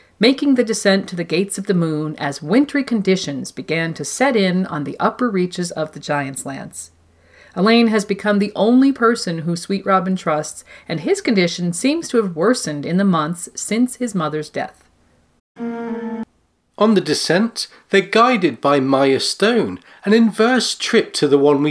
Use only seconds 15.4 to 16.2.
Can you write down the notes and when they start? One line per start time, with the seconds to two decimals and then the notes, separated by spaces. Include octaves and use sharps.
15.59 A#3
15.87 A3